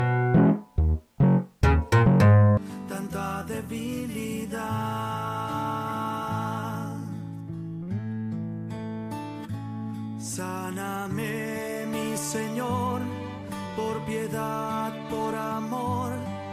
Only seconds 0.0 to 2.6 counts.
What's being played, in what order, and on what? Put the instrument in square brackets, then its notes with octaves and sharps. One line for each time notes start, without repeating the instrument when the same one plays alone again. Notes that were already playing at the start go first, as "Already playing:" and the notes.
Already playing: [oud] B2
[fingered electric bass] E3 G#3 C#4
D#2
C#3 F#3
[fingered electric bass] D#2 [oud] C#3
[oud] A#2
[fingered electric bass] C#3 F#3
[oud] G#2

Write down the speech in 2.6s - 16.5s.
tanta debilidad. Sáname, mi Señor, por piedad, por amor